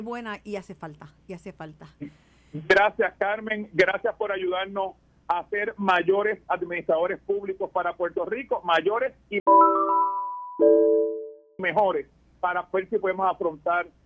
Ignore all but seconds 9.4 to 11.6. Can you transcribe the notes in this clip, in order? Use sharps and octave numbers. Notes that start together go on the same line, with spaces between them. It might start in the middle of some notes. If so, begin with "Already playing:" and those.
E4 G4 D5 B5
E6
D6
B5
E4 A4 D5